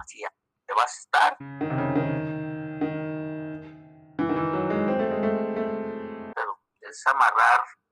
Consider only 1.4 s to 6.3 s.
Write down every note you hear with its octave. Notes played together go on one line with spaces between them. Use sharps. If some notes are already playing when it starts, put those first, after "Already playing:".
Already playing: C#3
D#3
C3
C#3
D#3
D#3
E3
D#3
E3
F#3
G#3
C4
A3
G#3
A3
A3